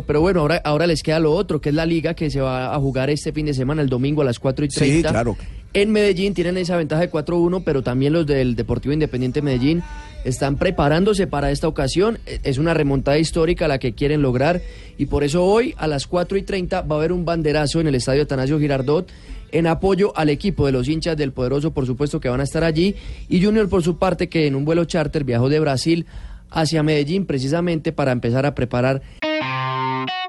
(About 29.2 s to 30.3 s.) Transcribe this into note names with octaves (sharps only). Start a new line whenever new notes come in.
D#4
C3
F#4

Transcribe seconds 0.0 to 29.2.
Pero bueno, ahora, ahora les queda lo otro, que es la liga que se va a jugar este fin de semana, el domingo a las 4 y Sí, 30. claro. En Medellín tienen esa ventaja de 4-1, pero también los del Deportivo Independiente Medellín están preparándose para esta ocasión. E- Es una remontada histórica la que quieren lograr y por eso hoy a las 4 y 30 va a haber un banderazo en el estadio Atanasio Girardot en apoyo al equipo de los hinchas del Poderoso, por supuesto que van a estar allí. Y Junior, por su parte, que en un vuelo charter viajó de Brasil hacia Medellín precisamente para empezar a preparar